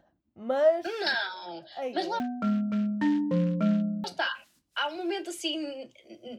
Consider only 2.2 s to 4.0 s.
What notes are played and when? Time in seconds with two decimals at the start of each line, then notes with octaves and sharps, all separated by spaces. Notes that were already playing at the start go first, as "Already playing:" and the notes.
Already playing: B3
2.42 G#3
2.72 G#3
3.01 D4
3.31 F3
3.61 G#3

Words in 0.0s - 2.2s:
Mas. Não, Ai, mas lá é.